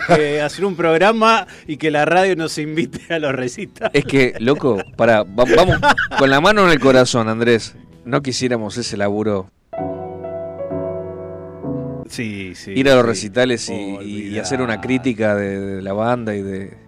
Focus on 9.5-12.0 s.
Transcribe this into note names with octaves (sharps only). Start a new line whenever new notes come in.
E5
F#2 E3 F#5
E5
C#5
F#2 E3 E5
E2 C#3 E3